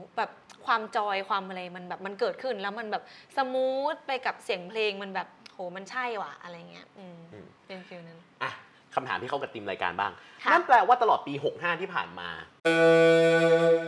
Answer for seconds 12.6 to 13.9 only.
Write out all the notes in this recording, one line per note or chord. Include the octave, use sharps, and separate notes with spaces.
E3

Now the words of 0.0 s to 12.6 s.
แบบ ความ joy ความอะไรมันแบบมันเกิดขึ้น แล้วมันแบบ smooth ไปกับเสียงเพลงมันแบบโหมันใช่ว่ะอะไรเงี้ยอืมอืมเป็น feel นั้นอะ คำถามที่เข้ากับทีมรายการบ้าง ค่ะนั่นแปลว่าตลอดปี 65 ที่ผ่านมา